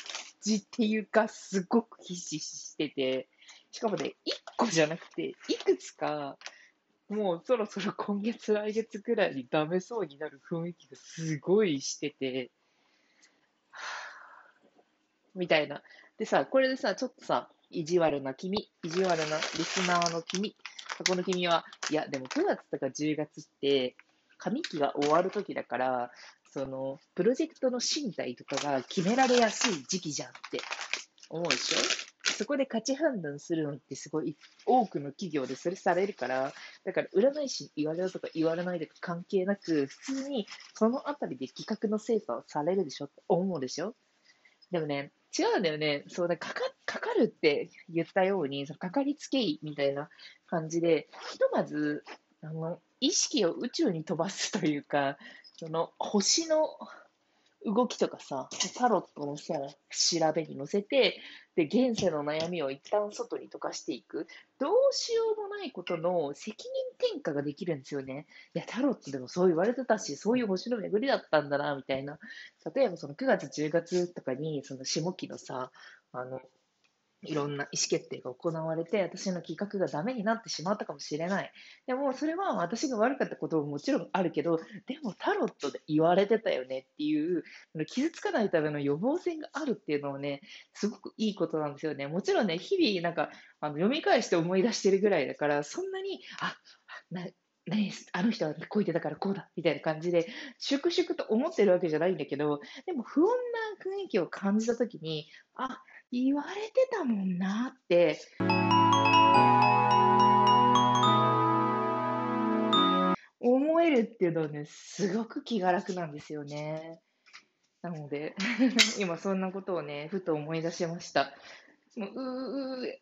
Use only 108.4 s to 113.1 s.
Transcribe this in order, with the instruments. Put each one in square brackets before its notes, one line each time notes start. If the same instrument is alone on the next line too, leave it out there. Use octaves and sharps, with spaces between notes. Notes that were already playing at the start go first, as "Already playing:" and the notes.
Already playing: [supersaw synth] A2 F#3 C#4 E4
[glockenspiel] A5
B5
C#6
A5
B5
[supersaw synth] B2 G#3 B3 F#4 [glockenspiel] G#5
[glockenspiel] A5
B5
B5
B5
C#6
C#6
[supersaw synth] B2 A3 E4 [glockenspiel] D#6
[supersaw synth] F#3 C#4 E4 [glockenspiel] D#6